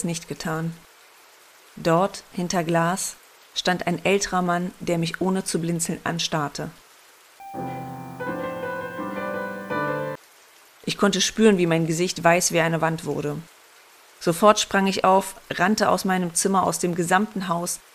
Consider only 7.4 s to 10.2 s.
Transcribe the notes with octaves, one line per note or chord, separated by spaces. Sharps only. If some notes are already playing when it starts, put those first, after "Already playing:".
Already playing: G5
E2 C3 F3 B3
B4
A2 F3 B3 D4 C5
C5
B4
C5
A2 G3 B3 D4 C5
B4 D5
B4
D3 A3 D4 B4 D5
C5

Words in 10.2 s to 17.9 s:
Ich konnte spüren, wie mein Gesicht weiß wie eine Wand wurde. Sofort sprang ich auf, rannte aus meinem Zimmer, aus dem gesamten Haus,